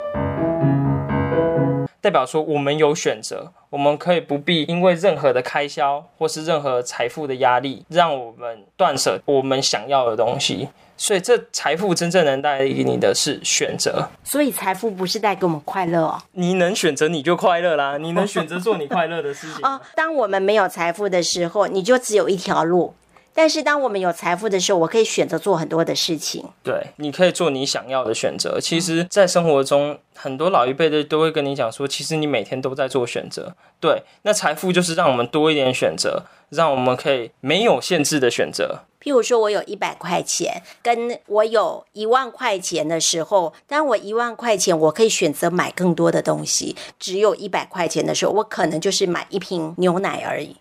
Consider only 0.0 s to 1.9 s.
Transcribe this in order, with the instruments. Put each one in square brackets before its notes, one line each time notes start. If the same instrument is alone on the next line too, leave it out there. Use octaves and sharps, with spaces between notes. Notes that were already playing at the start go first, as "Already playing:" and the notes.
Already playing: [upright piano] D5
C#2
E3
C#3
C#2
C#2
E3 B4
C#3 B4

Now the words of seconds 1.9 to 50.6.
代表说我们有选择，我们可以不必因为任何的开销或是任何财富的压力，让我们断舍我们想要的东西。所以，这财富真正能带给你的是选择。所以，财富不是带给我们快乐哦。你能选择，你就快乐啦。你能选择做你快乐的事情。哦，当我们没有财富的时候，你就只有一条路。但是，当我们有财富的时候，我可以选择做很多的事情。对，你可以做你想要的选择。其实，在生活中，很多老一辈的都会跟你讲说，其实你每天都在做选择。对，那财富就是让我们多一点选择，让我们可以没有限制的选择。譬如说，我有一百块钱，跟我有一万块钱的时候，当我一万块钱，我可以选择买更多的东西；只有一百块钱的时候，我可能就是买一瓶牛奶而已。